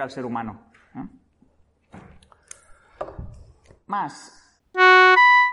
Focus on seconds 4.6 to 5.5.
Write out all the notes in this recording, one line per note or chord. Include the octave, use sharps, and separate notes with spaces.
F#4
B5